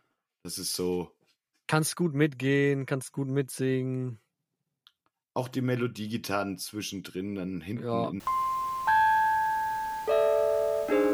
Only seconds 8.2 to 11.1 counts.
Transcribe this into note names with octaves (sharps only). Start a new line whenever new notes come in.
C6
A5 G6 G#6
A4 D5 E5
D4 D#4 G#4 C5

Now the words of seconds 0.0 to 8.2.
Das ist so, Kannst gut mitgehen, kannst gut mitsingen. Auch die Melodiegitarren zwischendrin, dann hinten Ja. in